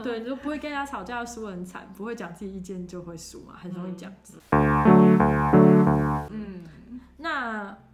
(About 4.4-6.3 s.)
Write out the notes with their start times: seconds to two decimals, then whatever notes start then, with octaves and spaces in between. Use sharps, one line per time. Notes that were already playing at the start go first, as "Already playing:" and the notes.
4.52 D2
4.85 D3 F#3 A3
5.20 D2
5.53 D3 F#3 A3
5.87 D2